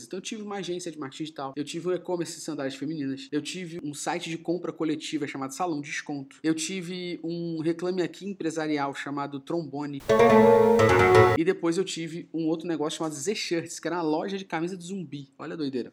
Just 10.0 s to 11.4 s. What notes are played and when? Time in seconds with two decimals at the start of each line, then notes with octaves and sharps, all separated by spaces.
10.09 A3 C#5
10.19 A#3
10.30 A3
10.39 A#4
10.79 A2
10.89 F#2
10.99 F#2 F#4
11.15 A2